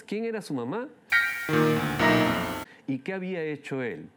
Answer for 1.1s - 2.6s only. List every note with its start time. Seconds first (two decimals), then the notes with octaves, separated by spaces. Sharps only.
1.12 F6 G6 A#6 B6 C#7 D7
1.49 A#2 D#3
1.76 D2
1.99 B1 A#2 D#4 E5 A#5 A#6
2.26 F2